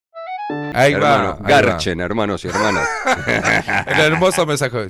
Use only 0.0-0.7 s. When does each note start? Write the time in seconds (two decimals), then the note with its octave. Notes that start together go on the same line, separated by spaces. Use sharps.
0.15 E5
0.27 F#5
0.38 G#5
0.50 D3 A5